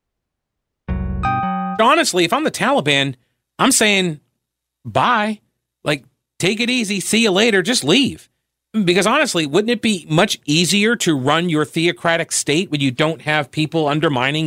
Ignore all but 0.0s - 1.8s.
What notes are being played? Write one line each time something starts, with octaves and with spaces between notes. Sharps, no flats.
F1 C2 F#3
G2 B2 G5 D#6
F#3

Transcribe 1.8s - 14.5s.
honestly, if I'm the Taliban, I'm saying bye. Like, take it easy. See you later. Just leave. Because honestly, wouldn't it be much easier to run your theocratic state when you don't have people undermining